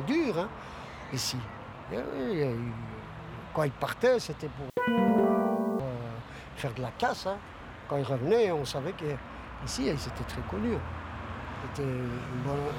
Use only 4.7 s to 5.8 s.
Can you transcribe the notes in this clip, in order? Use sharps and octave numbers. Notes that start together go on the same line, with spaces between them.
B4
A#3
G3
A3
G4